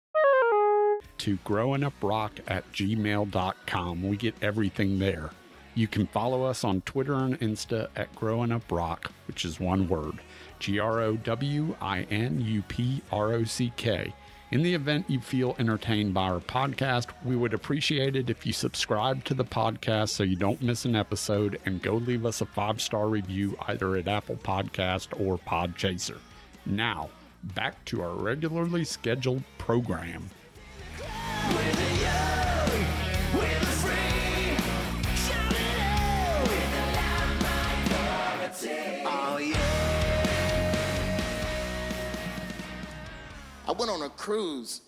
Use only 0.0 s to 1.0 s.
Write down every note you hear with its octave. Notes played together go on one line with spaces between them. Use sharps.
D#5
C#5
C5
A#4
G#4